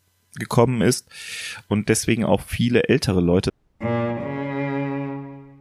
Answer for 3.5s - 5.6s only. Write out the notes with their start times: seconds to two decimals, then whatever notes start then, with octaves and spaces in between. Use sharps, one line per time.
3.82 A#2
4.21 C#3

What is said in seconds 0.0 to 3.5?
gekommen ist und deswegen auch viele ältere Leute.